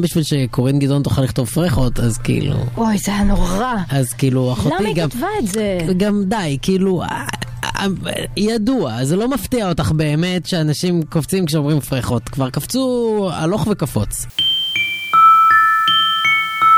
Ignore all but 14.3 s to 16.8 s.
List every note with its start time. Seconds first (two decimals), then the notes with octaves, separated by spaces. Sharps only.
14.39 G7
14.76 D7
15.13 E6
15.51 A6
15.88 G7
16.25 C#7
16.62 E6